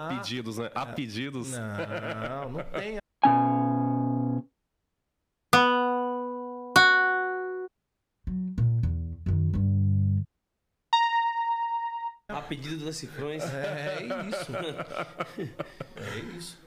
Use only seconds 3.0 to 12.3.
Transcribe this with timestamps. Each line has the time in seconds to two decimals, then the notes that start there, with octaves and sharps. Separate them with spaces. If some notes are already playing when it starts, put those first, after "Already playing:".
3.24 B2 C#4 G#5
5.53 B3
6.76 F#4
8.27 F#3
8.58 A#2
8.83 E2
9.26 F#2 D#3
9.53 G2 D3
10.93 A#5